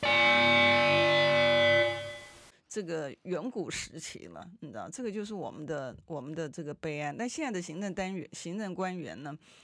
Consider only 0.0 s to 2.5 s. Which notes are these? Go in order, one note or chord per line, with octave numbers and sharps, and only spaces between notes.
D5 G#5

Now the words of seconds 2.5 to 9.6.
这个远古时期了，你知道，这个就是我们的我们的这个悲哀。那现在的行政单元、行政官员呢？